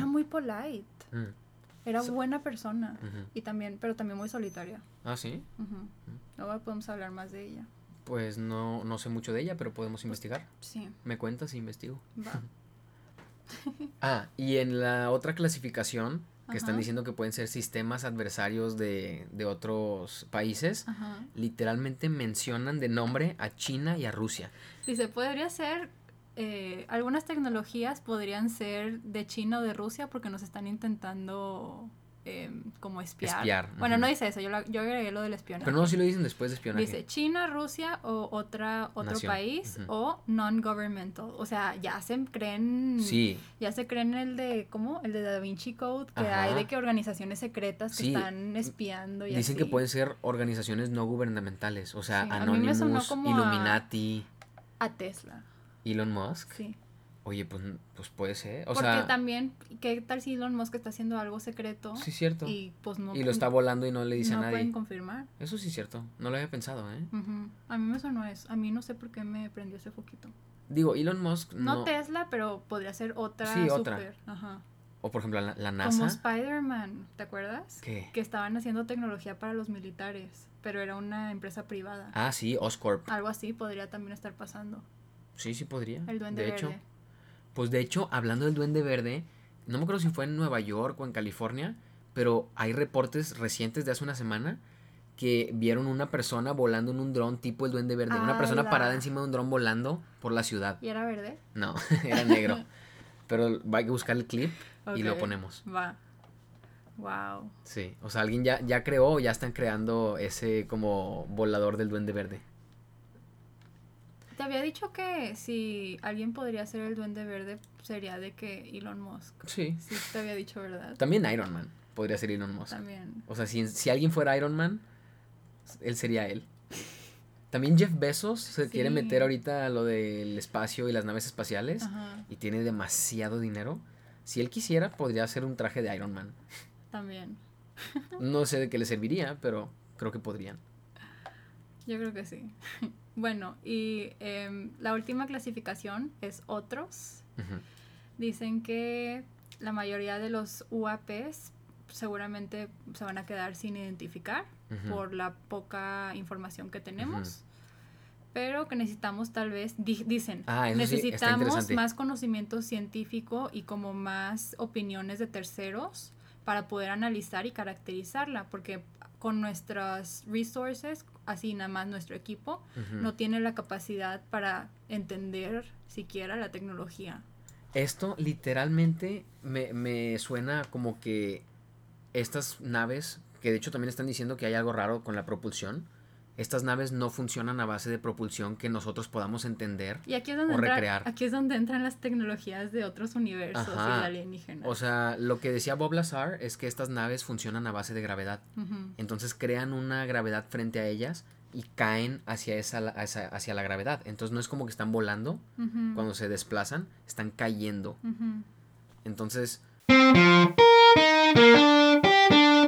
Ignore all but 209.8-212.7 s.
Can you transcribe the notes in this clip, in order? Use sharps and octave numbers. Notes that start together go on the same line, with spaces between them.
C4
F3
A#4
D#4
A#3
D4
G4
D4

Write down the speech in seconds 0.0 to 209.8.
Era muy polite. Mm. Era buena persona. Y también, pero también muy solitaria. Ah, sí. Ahora podemos hablar más de ella. Pues no, no sé mucho de ella, pero podemos investigar. Sí. ¿Me cuentas y investigo? Va. ah, y en la otra clasificación, que están diciendo que pueden ser sistemas adversarios de, de otros países, literalmente mencionan de nombre a China y a Rusia. Dice, podría ser, eh, algunas tecnologías podrían ser de China o de Rusia porque nos están intentando Em, como espiar. Bueno, no dice eso, yo, yo agregué lo del espionaje. Pero no, si lo dicen después de espionaje. Dice China, Rusia o otra, otro país o non-governmental. O sea, ya se creen... Sí. Ya se creen el de, ¿cómo? El de Da Vinci Code, que hay de que organizaciones secretas que están espiando y Dicen que pueden ser organizaciones no gubernamentales, o sea, Anonymous, Illuminati. a Tesla. Elon Musk. Sí. Oye, pues, pues puede ser. O Porque también, ¿qué tal si Elon Musk está haciendo algo secreto? Sí, cierto. Y pues no. Y lo está volando y no le dice a nadie. No pueden confirmar. Eso sí es cierto. No lo había pensado, ¿eh? A mí me sonó eso. A mí no sé por qué me prendió ese foquito. Digo, Elon Musk. No, Tesla, pero podría ser otra. Sí, otra. Ajá. O por ejemplo, la, NASA. Como Spider-Man, ¿te acuerdas? ¿Qué? Que estaban haciendo tecnología para los militares, pero era una empresa privada. Ah, sí, Oscorp. Algo así podría también estar pasando. Sí, sí podría. El duende de verde. Hecho, pues de hecho, hablando del duende verde, no me acuerdo si fue en Nueva York o en California, pero hay reportes recientes de hace una semana que vieron una persona volando en un dron tipo el duende verde. una persona parada encima de un dron volando por la ciudad. ¿Y era verde? No, era negro. pero hay que buscar el clip y lo ponemos. Va. Wow. Sí, o sea, alguien ya, ya creó o ya están creando ese como volador del duende verde. Te había dicho que si alguien podría ser el duende verde sería de que Elon Musk. Sí. Sí, te había dicho, ¿verdad? También Iron Man podría ser Elon Musk. También. O sea, si, si alguien fuera Iron Man, él sería él. También Jeff Bezos se quiere meter ahorita a lo del espacio y las naves espaciales y tiene demasiado dinero. Si él quisiera, podría hacer un traje de Iron Man. También. no sé de qué le serviría, pero creo que podrían. Yo creo que sí. Bueno, y em, la última clasificación es otros. Dicen que la mayoría de los UAPs seguramente se van a quedar sin identificar por la poca información que tenemos. Pero que necesitamos tal vez, dicen, ah, necesitamos más conocimiento científico y como más opiniones de terceros para poder analizar y caracterizarla, porque con nuestras resources, así nada más nuestro equipo, no tiene la capacidad para entender siquiera la tecnología. Esto literalmente me, me suena como que estas naves, que de hecho también están diciendo que hay algo raro con la propulsión, estas naves no funcionan a base de propulsión que nosotros podamos entender y aquí es donde o recrear. Aquí es donde entran las tecnologías de otros universos y alienígenas. O sea, lo que decía Bob Lazar es que estas naves funcionan a base de gravedad. Entonces crean una gravedad frente a ellas y caen hacia, esa, hacia, la gravedad. Entonces no es como que están volando cuando se desplazan, están cayendo. Entonces,